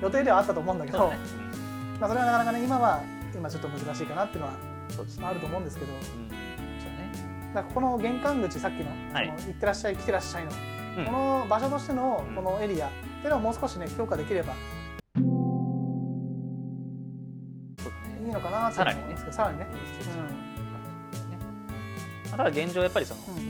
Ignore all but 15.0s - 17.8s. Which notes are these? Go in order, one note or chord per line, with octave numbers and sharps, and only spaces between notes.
C3 F3 G#3 B3 C4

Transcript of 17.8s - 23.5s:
いいのかなってさらにね思うんですけどさらにね、ただ現状やっぱりその、うん。